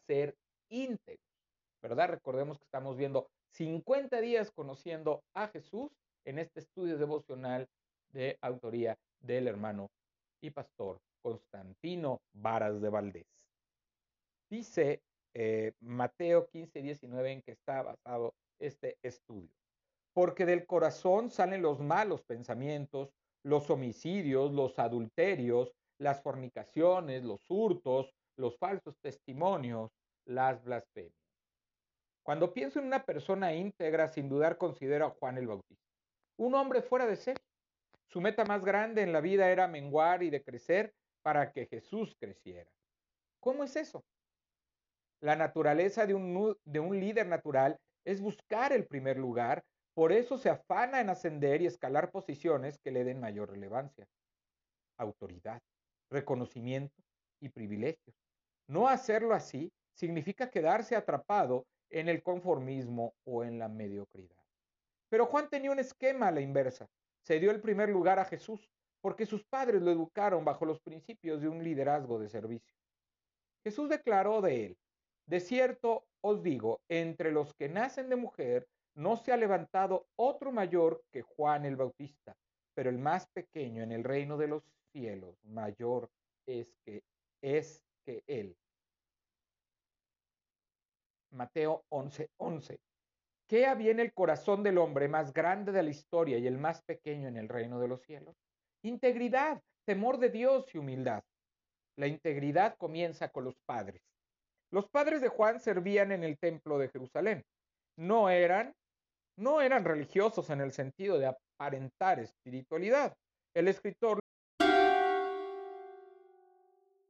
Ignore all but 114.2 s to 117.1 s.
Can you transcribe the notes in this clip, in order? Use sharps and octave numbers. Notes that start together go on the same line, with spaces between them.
F#4 G4 F5 C#6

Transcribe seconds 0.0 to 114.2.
ser íntegros. ¿Verdad? Recordemos que estamos viendo 50 días conociendo a Jesús en este estudio devocional de autoría del hermano y pastor Constantino Varas de Valdés. Dice eh, Mateo 15, 19 en que está basado este estudio. Porque del corazón salen los malos pensamientos, los homicidios, los adulterios, las fornicaciones, los hurtos, los falsos testimonios, las blasfemias. Cuando pienso en una persona íntegra, sin dudar considero a Juan el Bautista, un hombre fuera de serie. Su meta más grande en la vida era menguar y decrecer para que Jesús creciera. ¿Cómo es eso? La naturaleza de un, de un líder natural es buscar el primer lugar, por eso se afana en ascender y escalar posiciones que le den mayor relevancia, autoridad, reconocimiento y privilegios. No hacerlo así significa quedarse atrapado en el conformismo o en la mediocridad. Pero Juan tenía un esquema a la inversa. Se dio el primer lugar a Jesús, porque sus padres lo educaron bajo los principios de un liderazgo de servicio. Jesús declaró de él, de cierto os digo, entre los que nacen de mujer, no se ha levantado otro mayor que Juan el Bautista, pero el más pequeño en el reino de los cielos mayor es que es que él. Mateo 11:11. 11. ¿Qué había en el corazón del hombre más grande de la historia y el más pequeño en el reino de los cielos? Integridad, temor de Dios y humildad. La integridad comienza con los padres. Los padres de Juan servían en el templo de Jerusalén. No eran no eran religiosos en el sentido de aparentar espiritualidad. El escritor